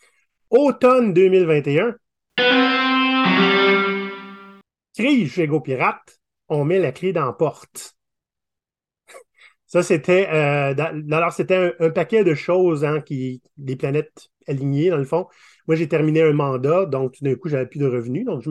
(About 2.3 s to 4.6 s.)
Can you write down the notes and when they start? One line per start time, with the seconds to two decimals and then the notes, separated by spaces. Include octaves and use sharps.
2.39 B3
2.51 C4
3.25 F#3
3.37 G3